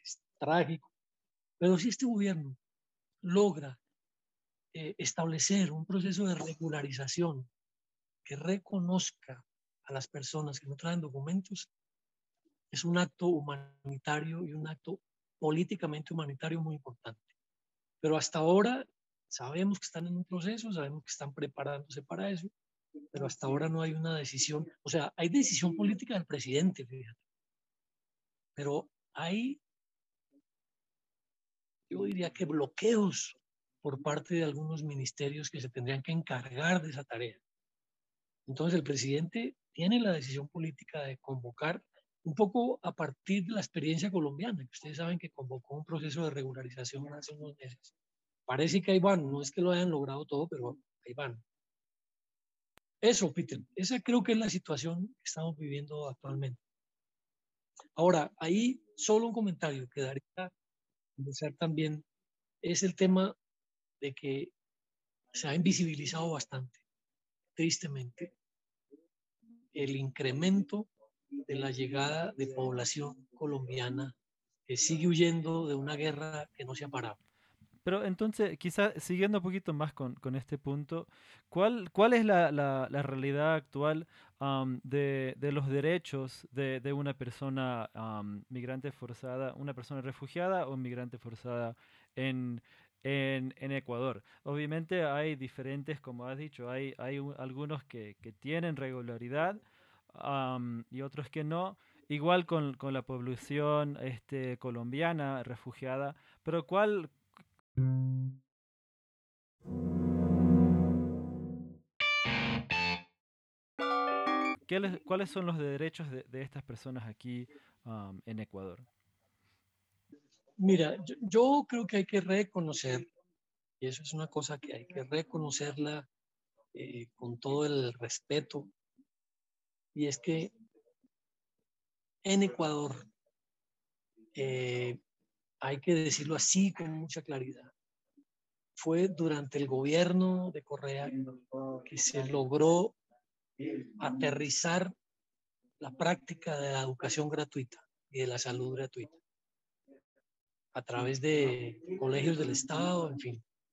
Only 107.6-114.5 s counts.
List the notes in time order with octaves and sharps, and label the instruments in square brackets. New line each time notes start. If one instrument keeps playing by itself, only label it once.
[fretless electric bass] C3
[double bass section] F2 D#3 F3 F#3 B3
[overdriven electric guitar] D5
C#2 A#2
F2 A5
[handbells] C#4 B4 E5 D6 F6
F#5 D6
G4 D5
C4 D#4 G5 C#6 D6
C#7 D7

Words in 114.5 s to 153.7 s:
¿cuáles son los derechos de, estas personas aquí um, en Ecuador? Mira, yo, creo que hay que reconocer, y eso es una cosa que hay que reconocerla eh, con todo el respeto, y es que en Ecuador, eh, hay que decirlo así con mucha claridad, fue durante el gobierno de Correa que se logró aterrizar la práctica de la educación gratuita y de la salud gratuita a través de colegios del Estado, en fin.